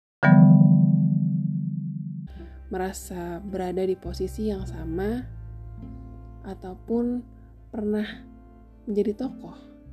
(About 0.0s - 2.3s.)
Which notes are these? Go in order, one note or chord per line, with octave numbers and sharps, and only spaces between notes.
D3 E3 F3 G3 B3